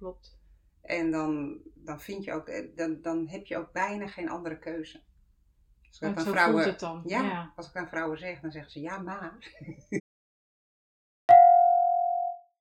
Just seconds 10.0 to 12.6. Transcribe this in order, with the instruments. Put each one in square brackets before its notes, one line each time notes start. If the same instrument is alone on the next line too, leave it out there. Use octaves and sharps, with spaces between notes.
[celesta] F5 F#5